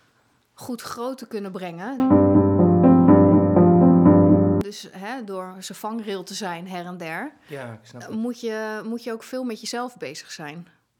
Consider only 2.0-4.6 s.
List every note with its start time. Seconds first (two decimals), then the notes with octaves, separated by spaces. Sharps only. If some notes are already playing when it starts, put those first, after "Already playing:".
Already playing: C4
2.10 G2
2.35 G2
2.59 F3
2.83 C4
3.08 G2
3.32 G2
3.56 F3
3.81 C4
4.05 G2
4.30 G2